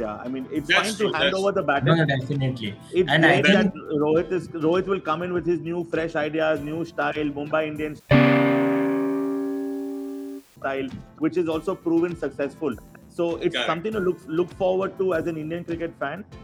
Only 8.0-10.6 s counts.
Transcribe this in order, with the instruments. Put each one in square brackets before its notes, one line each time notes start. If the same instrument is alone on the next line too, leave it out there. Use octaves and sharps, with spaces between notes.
[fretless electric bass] C#3 B3 [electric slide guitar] C#4 G4 D5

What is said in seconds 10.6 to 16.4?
style, which is also proven successful. So it's Correct. something to look look forward to as an Indian cricket fan.